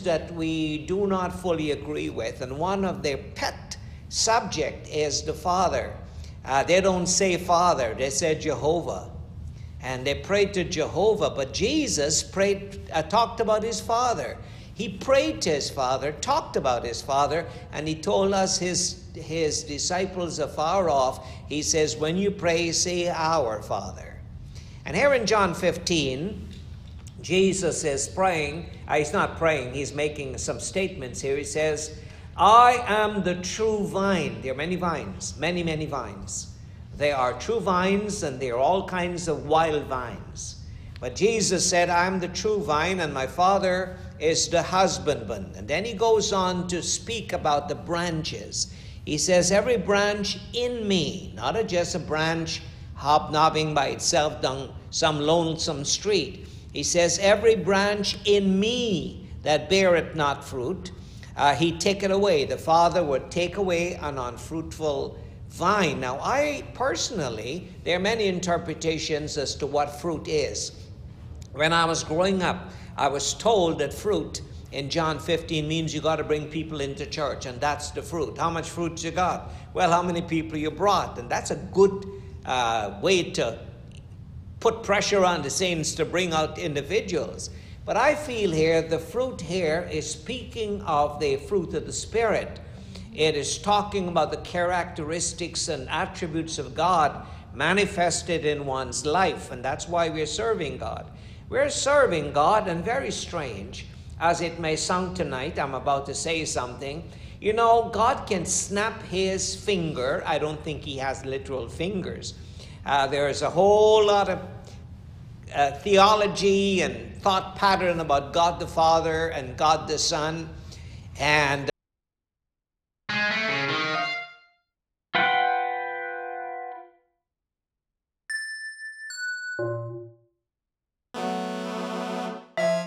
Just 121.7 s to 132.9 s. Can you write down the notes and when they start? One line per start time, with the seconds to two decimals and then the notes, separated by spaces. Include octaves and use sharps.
123.10 G#3
123.31 A3
123.48 C#3
123.69 D#3
123.95 F5
125.15 F4 B4 F#5 G5
128.30 A6
129.10 F#6
129.59 A#2
131.14 F#3 A3 B3
132.57 F3 E5 F6 G#6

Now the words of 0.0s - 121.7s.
that we do not fully agree with, and one of their pet subject is the Father. Uh, they don't say Father, they say Jehovah. And they pray to Jehovah, but Jesus prayed, uh, talked about his Father. He prayed to his Father, talked about his Father, and he told us his, his disciples afar off, he says, When you pray, say, Our Father. And here in John 15, Jesus is praying. Uh, he's not praying, he's making some statements here. He says, I am the true vine. There are many vines, many, many vines. They are true vines and they are all kinds of wild vines. But Jesus said, I'm the true vine and my Father is the husbandman. And then he goes on to speak about the branches. He says, Every branch in me, not a, just a branch hobnobbing by itself down some lonesome street. He says, Every branch in me that beareth not fruit, uh, he take it away. The Father would take away an unfruitful vine. Now, I personally, there are many interpretations as to what fruit is. When I was growing up, I was told that fruit in John 15 means you got to bring people into church, and that's the fruit. How much fruit you got? Well, how many people you brought? And that's a good uh, way to put pressure on the saints to bring out individuals. But I feel here the fruit here is speaking of the fruit of the Spirit. It is talking about the characteristics and attributes of God manifested in one's life, and that's why we're serving God. We're serving God, and very strange as it may sound tonight, I'm about to say something. You know, God can snap his finger. I don't think he has literal fingers. Uh, there's a whole lot of uh, theology and thought pattern about God the Father and God the Son. And